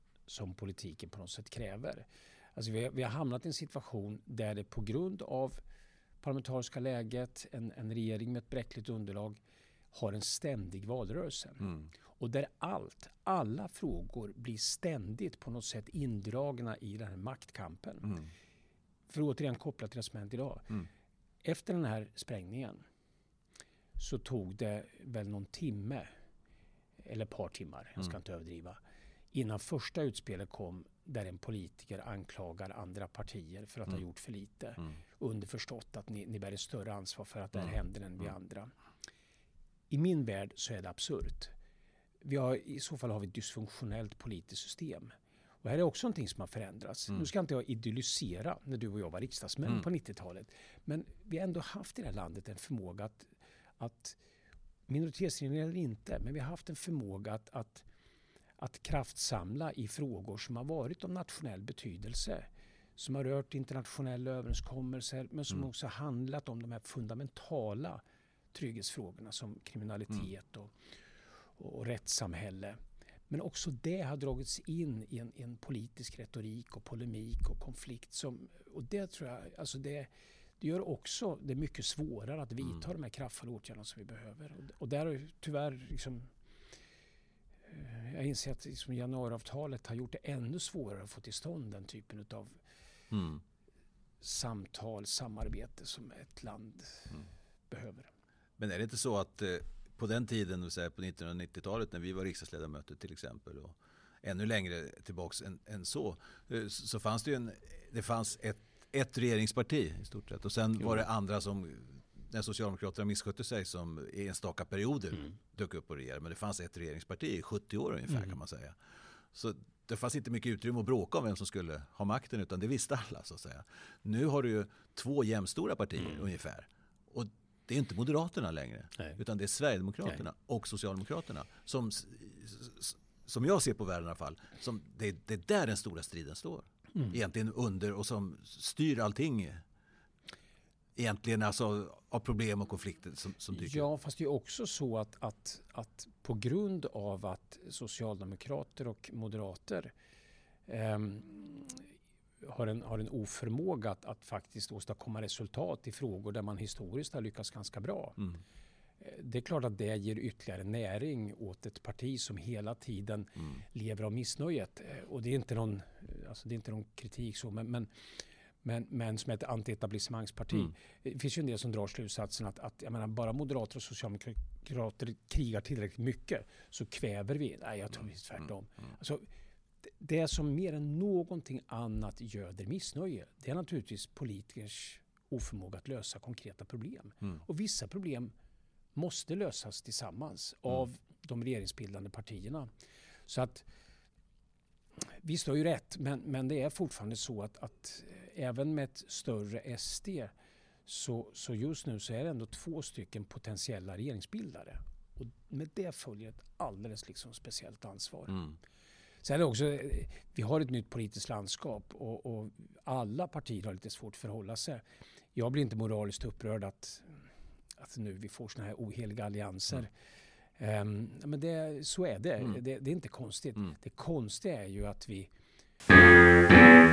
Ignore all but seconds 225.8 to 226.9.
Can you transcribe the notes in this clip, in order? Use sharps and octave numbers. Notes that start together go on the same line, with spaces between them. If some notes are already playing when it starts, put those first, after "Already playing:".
F2
E2